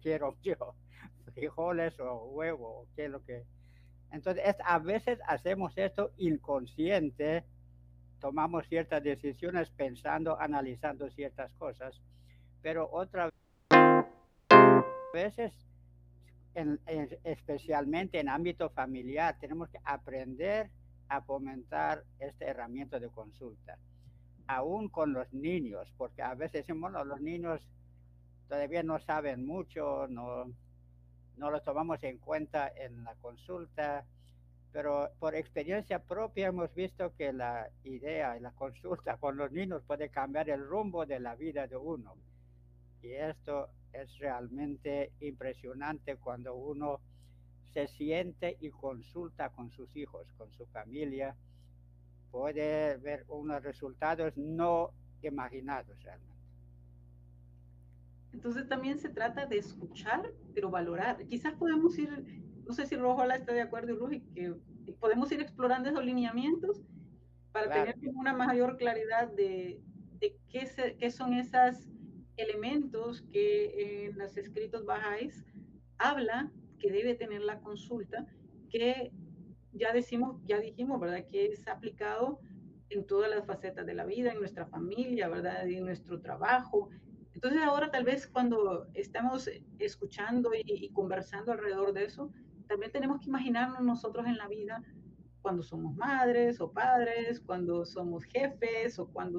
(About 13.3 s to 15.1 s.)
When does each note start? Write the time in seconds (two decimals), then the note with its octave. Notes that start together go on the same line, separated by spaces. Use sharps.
13.71 D#3 C4 F4
14.51 C3 G#3 F4 C5